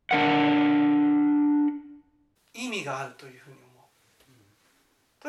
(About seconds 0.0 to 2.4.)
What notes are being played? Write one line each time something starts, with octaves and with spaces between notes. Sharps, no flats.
D4 A#4 F#5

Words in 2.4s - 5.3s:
意味があるというふうに思う。